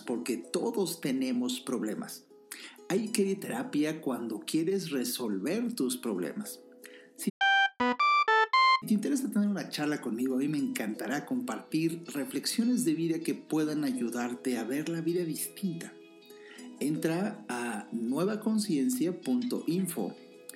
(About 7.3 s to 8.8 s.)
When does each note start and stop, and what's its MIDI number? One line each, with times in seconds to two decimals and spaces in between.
7.41 7.66 79
7.80 7.92 59
8.00 8.22 86
8.28 8.44 69
8.53 8.75 84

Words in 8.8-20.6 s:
te interesa tener una charla conmigo, a mí me encantará compartir reflexiones de vida que puedan ayudarte a ver la vida distinta. Entra a nuevaconciencia.info